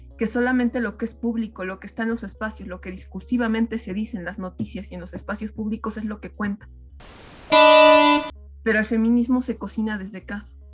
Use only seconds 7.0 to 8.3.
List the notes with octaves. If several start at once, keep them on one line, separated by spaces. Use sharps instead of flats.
D4 D#5 B5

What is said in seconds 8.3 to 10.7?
Pero el feminismo se cocina desde casa,